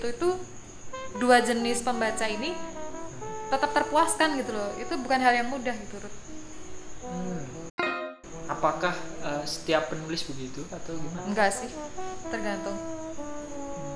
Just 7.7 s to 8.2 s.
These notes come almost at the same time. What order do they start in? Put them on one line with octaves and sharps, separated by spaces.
F4 D#5 C4